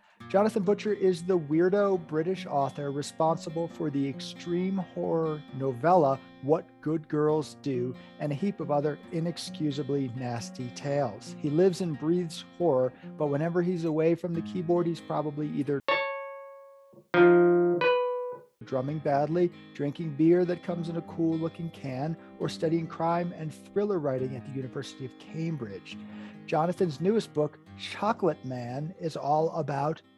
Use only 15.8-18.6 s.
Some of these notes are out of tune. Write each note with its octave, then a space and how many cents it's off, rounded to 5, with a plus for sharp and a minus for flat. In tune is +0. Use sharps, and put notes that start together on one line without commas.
C#5 -10 A5 +15
F3 +0 D#4 +0
B4 +0 D5 -35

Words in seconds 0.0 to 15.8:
Jonathan Butcher is the weirdo British author responsible for the extreme horror novella What Good Girls Do and a heap of other inexcusably nasty tales. He lives and breathes horror, but whenever he's away from the keyboard, he's probably either